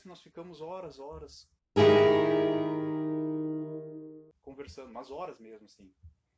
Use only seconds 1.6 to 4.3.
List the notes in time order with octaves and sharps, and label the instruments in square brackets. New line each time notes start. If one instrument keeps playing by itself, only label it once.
[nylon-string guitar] D#3 E4 G4 G#4 A#4